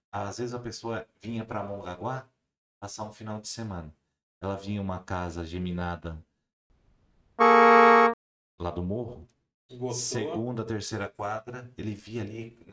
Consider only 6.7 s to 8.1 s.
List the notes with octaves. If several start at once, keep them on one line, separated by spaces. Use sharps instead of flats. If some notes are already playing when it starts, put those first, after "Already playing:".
A#3 G#4 A4 C#6